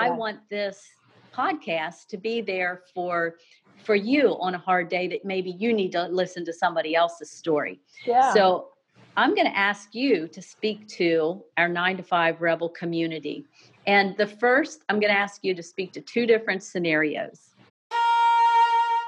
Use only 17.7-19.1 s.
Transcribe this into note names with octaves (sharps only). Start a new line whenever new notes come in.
A#4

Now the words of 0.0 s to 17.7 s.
i want this podcast to be there for for you on a hard day that maybe you need to listen to somebody else's story. Yeah. So I'm going to ask you to speak to our 9 to 5 rebel community. And the first I'm going to ask you to speak to two different scenarios.